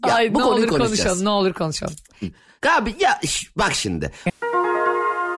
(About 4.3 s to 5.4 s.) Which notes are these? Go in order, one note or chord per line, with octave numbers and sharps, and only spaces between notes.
A#4
F4
G#4
D#5
F4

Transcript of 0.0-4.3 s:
Ya, Ay bu ne konuyu olur konuşacağız. konuşalım ne olur konuşalım. Abi ya şş, bak şimdi.